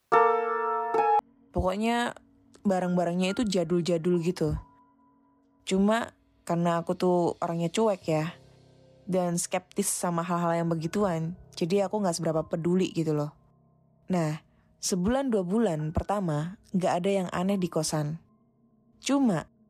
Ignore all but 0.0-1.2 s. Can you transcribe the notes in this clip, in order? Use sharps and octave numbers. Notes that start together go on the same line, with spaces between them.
A#3 A4
A4 G#5